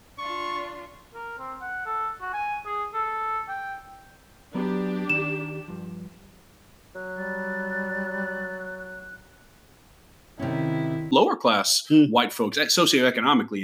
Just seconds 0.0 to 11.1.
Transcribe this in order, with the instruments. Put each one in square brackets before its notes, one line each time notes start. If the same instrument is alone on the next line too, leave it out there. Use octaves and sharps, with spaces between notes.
[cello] D4 F4 [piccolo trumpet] C#6
[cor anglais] A#4
C4
F#5
A4
F#4
G#5
G#4
A4
G5
[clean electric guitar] F#3 B3 [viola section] D4 G4
[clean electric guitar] D#3 [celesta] E7
[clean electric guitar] G2 F3
[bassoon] F#3 [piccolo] F#6
[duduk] G3 [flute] A6
[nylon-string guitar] C3 C#4 [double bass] D#3 [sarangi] E4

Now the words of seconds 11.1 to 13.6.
lower class mm. white folks, socioeconomically